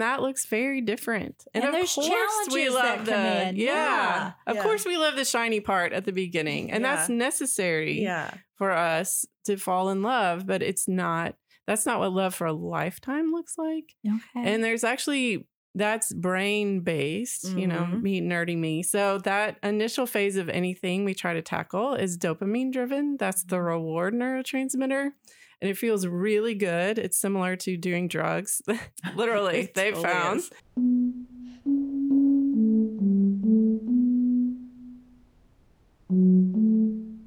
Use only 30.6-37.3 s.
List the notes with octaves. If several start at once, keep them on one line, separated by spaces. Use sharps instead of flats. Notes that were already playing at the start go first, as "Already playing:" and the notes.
B3
C#4
C#4
A3
G3
A3
B3
F#3
A3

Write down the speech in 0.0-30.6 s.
that looks very different and, And of there's course we challenges love that the come in. yeah, Yeah. of Yeah. course we love the shiny part at the beginning and that's necessary Yeah. for us to fall in love but it's not that's not what love for a lifetime looks like Okay. and there's actually that's brain based, you know, Mhm. me nerdy me. So that initial phase of anything we try to tackle is dopamine driven. That's the reward neurotransmitter. And it feels really good. It's similar to doing drugs. Literally, they totally found. is.